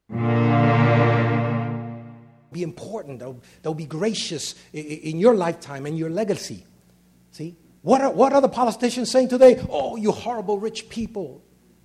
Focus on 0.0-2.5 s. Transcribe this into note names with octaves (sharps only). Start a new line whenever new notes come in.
A#2 D3 A#3